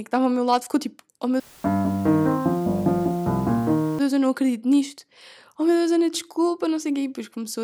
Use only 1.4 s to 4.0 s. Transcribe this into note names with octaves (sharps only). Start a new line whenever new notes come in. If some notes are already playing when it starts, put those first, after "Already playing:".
G2
G2
D#3
C4
F3
G1
F3
F3
C2
A#2
D#3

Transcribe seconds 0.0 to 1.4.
que estava ao meu lado ficou tipo, oh meu